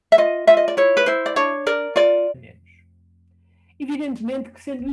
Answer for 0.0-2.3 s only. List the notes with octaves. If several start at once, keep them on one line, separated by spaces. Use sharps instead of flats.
E5
F4 D#5
F4 E5
D#5
D5
E4 C#5
B4
E4 C5
D5
D4 C#5
A#4 D5
F4 D5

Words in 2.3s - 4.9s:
menos. Evidentemente que, sendo